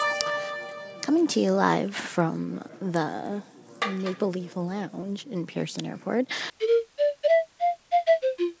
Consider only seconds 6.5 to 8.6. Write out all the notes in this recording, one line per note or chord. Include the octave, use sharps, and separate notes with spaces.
A4
A#4
D5
D5
E5
F5
F5
E5
C5
F4